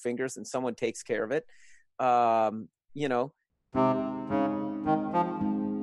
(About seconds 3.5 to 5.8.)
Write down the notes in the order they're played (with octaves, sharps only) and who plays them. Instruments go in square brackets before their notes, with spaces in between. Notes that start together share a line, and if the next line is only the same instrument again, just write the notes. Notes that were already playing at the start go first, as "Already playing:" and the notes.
[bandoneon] C3 [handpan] G#3 C4 D#4
[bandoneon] C#3 [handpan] G#3 C4 D#4
[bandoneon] D#3 [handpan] G#3 C4 D#4
[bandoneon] F3
[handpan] G#3 C4 D#4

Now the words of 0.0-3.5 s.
fingers and someone takes care of it. Um, you know,